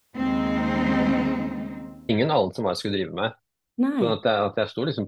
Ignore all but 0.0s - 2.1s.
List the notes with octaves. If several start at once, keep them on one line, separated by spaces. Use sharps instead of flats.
D#2 C#3 G#3 C4 D#4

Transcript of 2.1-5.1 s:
ingen anelse om hva jeg skulle drive med. Nei. Sånn at jeg, at jeg sto liksom